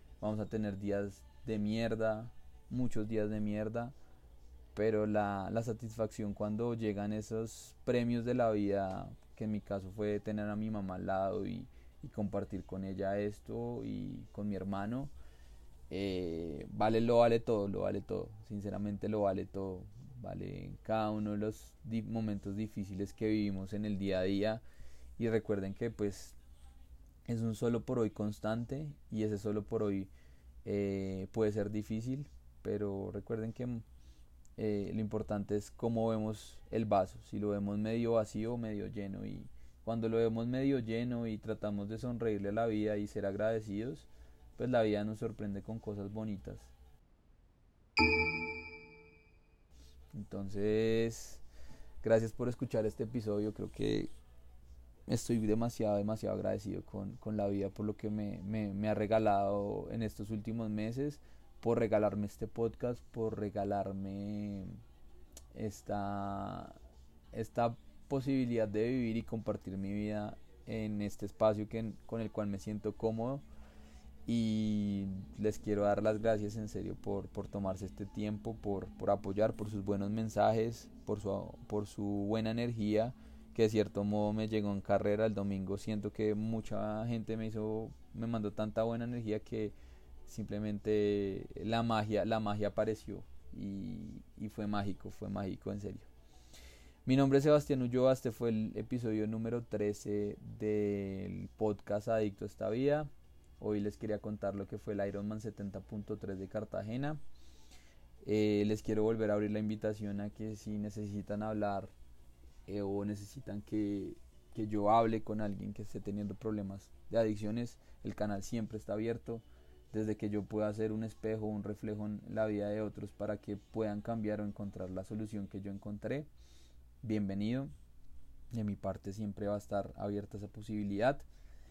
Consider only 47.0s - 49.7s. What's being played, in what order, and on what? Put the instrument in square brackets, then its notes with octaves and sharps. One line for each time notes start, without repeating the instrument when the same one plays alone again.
[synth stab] E2 A4 D7 D#7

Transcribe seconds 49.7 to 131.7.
Entonces, gracias por escuchar este episodio, creo que estoy demasiado, demasiado agradecido con, con la vida por lo que me, me, me, ha regalado en estos últimos meses, por regalarme este podcast, por regalarme esta, esta posibilidad de vivir y compartir mi vida en este espacio que, con el cual me siento cómodo. Y les quiero dar las gracias en serio por, por tomarse este tiempo, por, por apoyar, por sus buenos mensajes, por su, por su buena energía que de cierto modo me llegó en carrera el domingo. Siento que mucha gente me hizo, me mandó tanta buena energía que simplemente la magia, la magia apareció y, fue mágico, fue mágico en serio. Mi nombre es Sebastián Ulloa, este fue el episodio número 13 del podcast Adicto a esta vida. Hoy les quería contar lo que fue el Ironman 70.3 de Cartagena. Eh, les quiero volver a abrir la invitación a que si necesitan hablar eh, o necesitan que, que yo hable con alguien que esté teniendo problemas de adicciones, el canal siempre está abierto desde que yo pueda hacer un espejo, un reflejo en la vida de otros para que puedan cambiar o encontrar la solución que yo encontré. Bienvenido. De mi parte siempre va a estar abierta esa posibilidad.